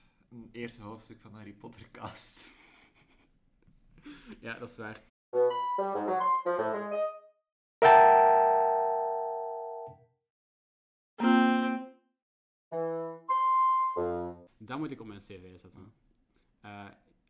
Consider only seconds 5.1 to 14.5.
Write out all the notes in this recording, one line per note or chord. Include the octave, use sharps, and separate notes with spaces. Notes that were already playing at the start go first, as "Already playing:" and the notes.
B2
B5
G3
G#2
F#3
C6
F3
A2
G#3
D#5
A#4 E5 F#5 G5 A5
A#3 C4 F4
E3
C6
F2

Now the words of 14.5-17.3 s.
Dat moet ik op mijn cv zetten. Eh,